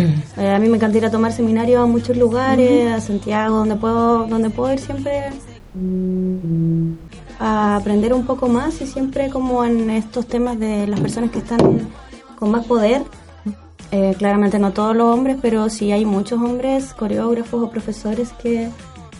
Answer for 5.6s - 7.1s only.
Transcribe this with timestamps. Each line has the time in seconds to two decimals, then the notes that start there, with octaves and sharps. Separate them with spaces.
5.75 F#3
6.43 E3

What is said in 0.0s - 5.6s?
eh, a mí me encanta ir a tomar seminarios a muchos lugares, a Santiago, donde puedo, donde puedo ir siempre